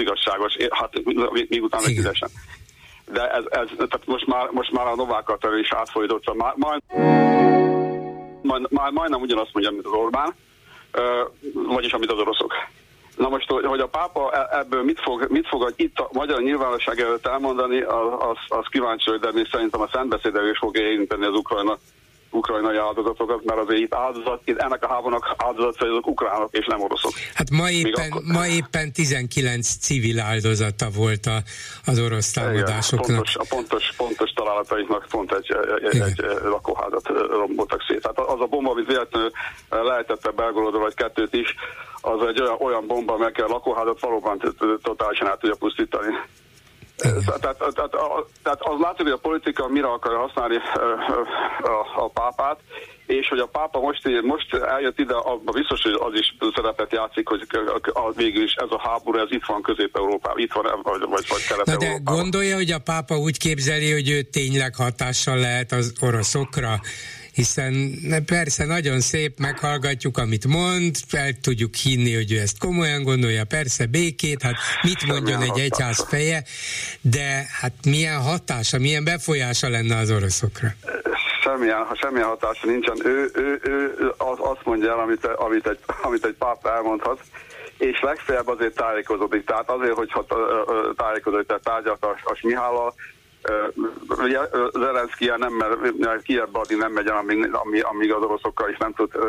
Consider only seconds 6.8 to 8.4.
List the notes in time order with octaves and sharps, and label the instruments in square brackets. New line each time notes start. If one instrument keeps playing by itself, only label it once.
[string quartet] D#3 A#3 C#4 F#4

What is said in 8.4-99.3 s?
majd, majd, majdnem ugyanazt mondja, mint az Orbán, vagyis amit az oroszok. Na most, hogy a pápa e- ebből mit fog, mit fog itt a magyar nyilvánosság előtt elmondani, az, az kíváncsi, hogy de még szerintem a szentbeszédel is fogja érinteni az Ukrajna ukrajnai áldozatokat, mert azért itt áldozat, itt ennek a háborúnak áldozatai azok ukránok és nem oroszok. Hát ma éppen, akkor... ma éppen 19 civil áldozata volt a, az orosz támadásoknak. Igen, pontos, a pontos, pontos találataiknak pont egy, egy, egy lakóházat romboltak szét. Tehát az a bomba, amit véletlenül lehetett Belgorodra vagy kettőt is, az egy olyan, olyan bomba, amely a lakóházat valóban totálisan át tudja pusztítani. Tehát, tehát, tehát, tehát az látszik, hogy a politika mire akarja használni a, a pápát, és hogy a pápa most, most eljött ide, abban biztos, hogy az is szerepet játszik, hogy végül is ez a háború, ez itt van Közép-Európában, itt van, vagy, vagy, vagy Kelet-Európában. De gondolja, hogy a pápa úgy képzeli, hogy ő tényleg hatással lehet az oroszokra? Hiszen persze nagyon szép, meghallgatjuk, amit mond, el tudjuk hinni, hogy ő ezt komolyan gondolja, persze békét, hát mit mondjon egy egyház feje, de hát milyen hatása, milyen befolyása lenne az oroszokra? Semmilyen, semmilyen hatása nincsen. Ő, ő, ő az, azt mondja el, amit, amit, egy, amit egy pápa elmondhat, és legfeljebb azért tájékozódik. Tehát azért, hogyha tájékozódik, tehát tárgyalt a, a Smihállal, Ugye Zelenszky nem mer Kievbe adni nem megy amíg, amíg, az oroszokkal is nem tud